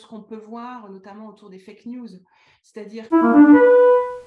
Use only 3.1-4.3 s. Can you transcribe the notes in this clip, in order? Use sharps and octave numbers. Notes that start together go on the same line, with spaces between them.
E4
A#3
D4
D4
B4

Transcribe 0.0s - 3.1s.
ce qu'on peut voir, notamment autour des fake news. C'est-à-dire